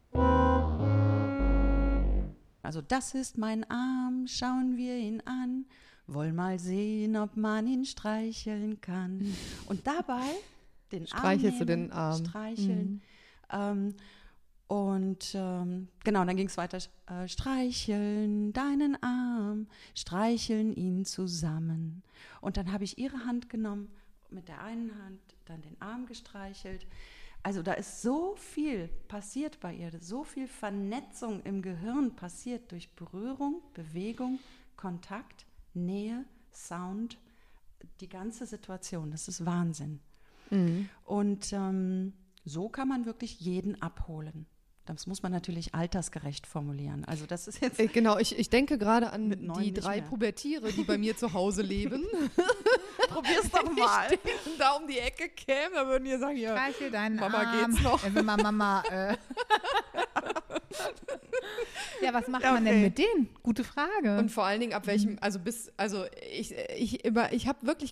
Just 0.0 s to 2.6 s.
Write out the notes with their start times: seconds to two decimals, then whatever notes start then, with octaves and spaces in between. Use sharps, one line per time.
0.15 D#2 C4 B4
0.79 G#2 C#4
1.39 G1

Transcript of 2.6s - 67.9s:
Also das ist mein Arm, schauen wir ihn an. Wollen mal sehen, ob man ihn streicheln kann. Und dabei den Streichelst du Arm nehmen, den Arm. Mhm. streicheln. Ähm, und ähm, genau, dann ging es weiter. Äh, streicheln deinen Arm, streicheln ihn zusammen. Und dann habe ich ihre Hand genommen, mit der einen Hand dann den Arm gestreichelt. Also da ist so viel passiert bei ihr, so viel Vernetzung im Gehirn passiert durch Berührung, Bewegung, Kontakt, Nähe, Sound, die ganze Situation. Das ist Wahnsinn. Und ähm, so kann man wirklich jeden abholen. Das muss man natürlich altersgerecht formulieren. Also das ist jetzt Äh, Genau, ich, ich denke gerade an die drei mehr. Pubertiere, die bei mir zu Hause leben. probier's doch mal. Wenn ich da um die Ecke käme, dann würden die sagen, ja, Streichel deinen Mama, Arm. geht's noch? Also Ma- Mama, äh. ja, was macht man denn Okay. mit denen? Gute Frage. Und vor allen Dingen ab welchem, also bis, also ich, ich immer, ich habe wirklich